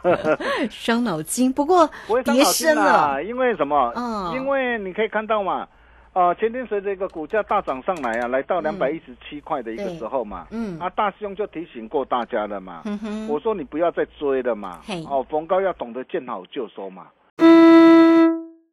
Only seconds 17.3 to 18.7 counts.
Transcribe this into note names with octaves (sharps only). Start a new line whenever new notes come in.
E4